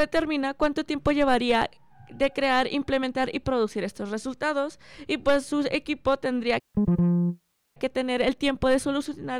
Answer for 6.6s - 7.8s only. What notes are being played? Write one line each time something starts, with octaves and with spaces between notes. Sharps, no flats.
G#3
F3
F3